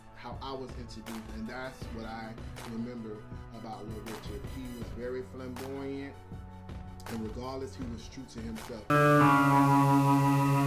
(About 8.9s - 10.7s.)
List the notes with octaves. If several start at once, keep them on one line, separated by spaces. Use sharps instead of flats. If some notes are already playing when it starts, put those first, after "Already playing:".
Already playing: D3
C#3